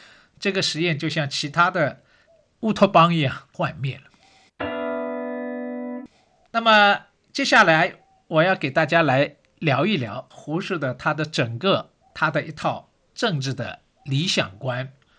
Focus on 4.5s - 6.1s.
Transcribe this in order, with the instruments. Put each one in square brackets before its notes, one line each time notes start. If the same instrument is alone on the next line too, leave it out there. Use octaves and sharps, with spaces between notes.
[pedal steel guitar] B3 D4 E5 F6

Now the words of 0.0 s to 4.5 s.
这个实验就像其他的乌托邦一样幻灭了。